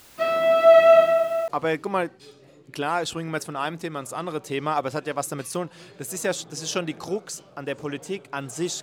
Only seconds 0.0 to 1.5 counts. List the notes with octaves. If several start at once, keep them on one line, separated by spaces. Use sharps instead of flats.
E5